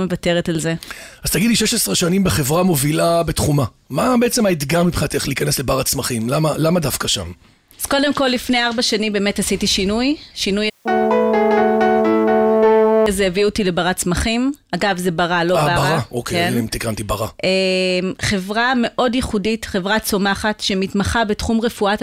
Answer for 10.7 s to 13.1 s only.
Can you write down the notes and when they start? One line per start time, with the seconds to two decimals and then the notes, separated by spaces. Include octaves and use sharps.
10.87 A3 F#4
11.11 B4
11.33 G#4
11.51 G#4
11.57 F#4
11.81 F#4
12.04 E4
12.27 F#4
12.63 A4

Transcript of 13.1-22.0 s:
הזה הביא אותי לברא צמחים. אגב, זה ברא, לא אה, ברא. ברא, אוקיי, כן. אם תקרנתי ברא. אמ, חברה מאוד ייחודית, חברה צומחת, שמתמחה בתחום רפואת